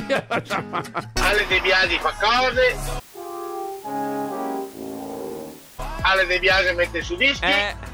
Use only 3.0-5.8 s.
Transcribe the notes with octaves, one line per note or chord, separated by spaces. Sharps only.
F4 G4 G#4
G#2 C#3 G#3 C#4 G4 G#5
F#3 G#3 A#3 C#4 E4 G4
A1 D#2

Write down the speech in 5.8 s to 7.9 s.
Ale De Biasi mette su dischi, Eh.